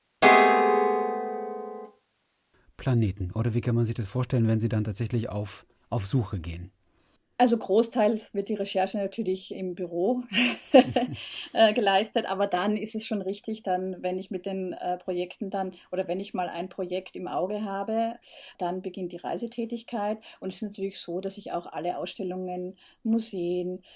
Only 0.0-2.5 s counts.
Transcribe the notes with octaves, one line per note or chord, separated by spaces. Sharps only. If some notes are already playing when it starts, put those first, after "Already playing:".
G#3 A3 B3 C4 G4 G#4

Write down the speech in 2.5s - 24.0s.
Planeten. Oder wie kann man sich das vorstellen, wenn sie dann tatsächlich auf, auf Suche gehen? Also großteils wird die Recherche natürlich im Büro äh, geleistet, aber dann ist es schon richtig, dann, wenn ich mit den äh, Projekten dann oder wenn ich mal ein Projekt im Auge habe, dann beginnt die Reisetätigkeit und es ist natürlich so, dass ich auch alle Ausstellungen, Museen